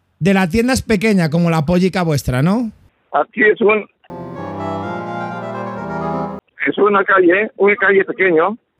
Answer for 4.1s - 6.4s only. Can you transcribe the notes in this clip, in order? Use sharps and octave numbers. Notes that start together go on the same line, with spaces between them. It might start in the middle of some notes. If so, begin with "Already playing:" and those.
Already playing: E2 C3 F3
G2 E3 G3 C#5
E5
A#2 F3 G#3 F5
F5
G5
A#2 G3 F5
E5
C5
C#5
E2 E3 G3 A#4
A#4
G#4
C4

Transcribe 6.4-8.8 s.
es una calle, una calle pequeño.